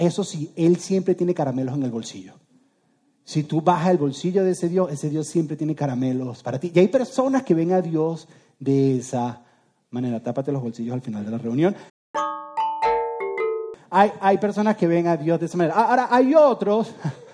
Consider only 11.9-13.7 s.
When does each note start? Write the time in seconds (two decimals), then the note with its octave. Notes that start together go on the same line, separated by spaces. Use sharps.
12.15 D#4 D5 C#6 D#6
12.57 A5 C6
12.82 A#4 D5 E5 F#5 A5
13.20 G4
13.38 F#4 A4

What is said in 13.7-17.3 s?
Hay, hay personas que ven a Dios de esa manera. Ahora, hay otros,